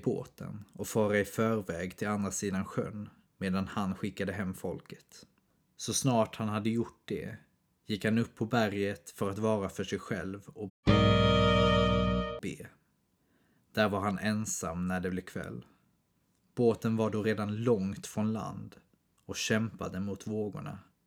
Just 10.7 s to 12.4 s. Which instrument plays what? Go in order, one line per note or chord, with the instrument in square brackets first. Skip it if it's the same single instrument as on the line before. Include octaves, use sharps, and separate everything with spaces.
[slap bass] B1 B2 [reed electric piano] G#2 [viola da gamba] A#4 D5 D#5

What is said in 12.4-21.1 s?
be. Där var han ensam när det blev kväll. Båten var då redan långt från land och kämpade mot vågorna